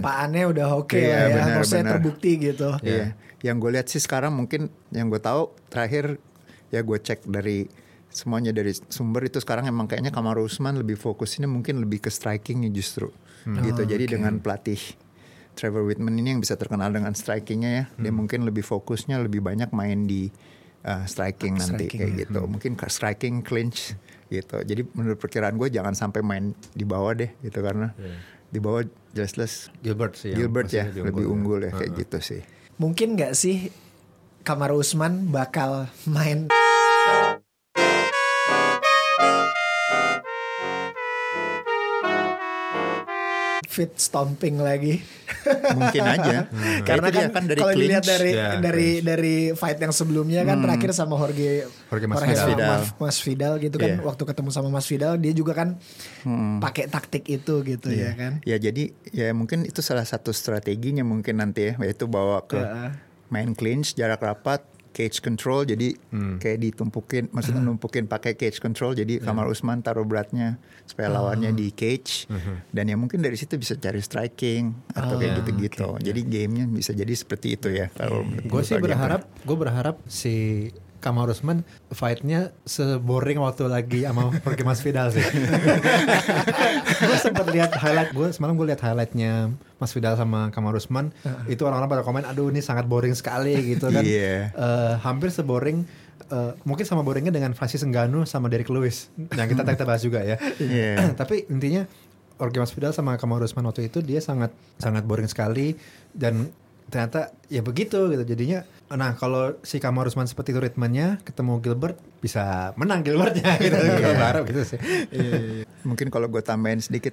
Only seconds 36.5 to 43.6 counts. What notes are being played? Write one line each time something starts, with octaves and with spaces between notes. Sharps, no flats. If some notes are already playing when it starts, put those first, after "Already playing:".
Already playing: G#4 A#4
G#2 D#3 G3
G2 D3 F3 A3 C4 A#4 C5
B4 C#5
C3 E3 G#3 B3 D4
C#5 D#5
C#3 F#3 A#3 C#4 D#5 F5
D#5 F5
C3 E3 G#3 B3 D4
A#4 C5
F#2 C#3 F#3
A4 B4
G#2 F3 A3
G#4 A#4
G#2 F3 G#3 E4 F#4
E4 F#4
G#2 F3 A#3 D4
F4 G4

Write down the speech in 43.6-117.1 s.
fit stomping lagi? Mungkin aja. Karena Itu dia kan, dari kalau dilihat clinch. dari Ya, dari dari fight yang sebelumnya kan terakhir sama Jorge Jorge Masvidal. sama Masvidal. Mas, Mas Vidal gitu kan Iya. waktu ketemu sama Mas Vidal dia juga kan pakai taktik itu gitu ya kan. Ya jadi ya mungkin itu salah satu strateginya mungkin nanti ya yaitu bawa ke Heeh. main clinch jarak rapat cage control jadi Hmm. kayak ditumpukin maksudnya numpukin pakai cage control jadi Ya. Kamar Usman taruh beratnya supaya Oh. lawannya di cage Uh-huh. dan ya mungkin dari situ bisa cari striking atau kayak Oh, gitu-gitu. Jadi gamenya bisa jadi seperti itu ya kalau Gue sih berharap, gue berharap si Kamal Usman fight-nya seboring waktu lagi sama Jorge Masvidal sih. gue sempat lihat highlight gue semalam gue lihat highlightnya Masvidal sama Kamal Usman itu orang-orang pada komen aduh ini sangat boring sekali gitu kan. Iya. Eh, hampir seboring eh, mungkin sama boringnya dengan Francis Ngannou sama Derek Lewis yang kita kita bahas juga ya. Iya. Tapi intinya Jorge Masvidal sama Kamaru Usman waktu itu dia sangat sangat boring sekali dan ternyata ya begitu gitu jadinya nah kalau si Kamaru Usman seperti itu ritmenya ketemu Gilbert bisa menang Gilbertnya gitu Gua berharap gitu sih Mungkin kalau gue tambahin sedikit